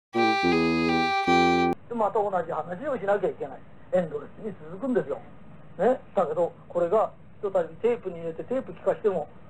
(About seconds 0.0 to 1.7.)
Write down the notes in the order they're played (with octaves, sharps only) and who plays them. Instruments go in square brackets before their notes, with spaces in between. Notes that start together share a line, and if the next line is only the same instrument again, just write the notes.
[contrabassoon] A#2 [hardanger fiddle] G4
[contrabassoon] A2
F2
[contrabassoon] E2 [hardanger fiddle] G#4
[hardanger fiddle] G4
[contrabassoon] F2 [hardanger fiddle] G4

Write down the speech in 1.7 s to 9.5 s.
で、また同じ話をしなきゃいけない。エンドレスに続くんですよ。ね？だけど、これが、ひとたびテープに入れてテープ聞かしても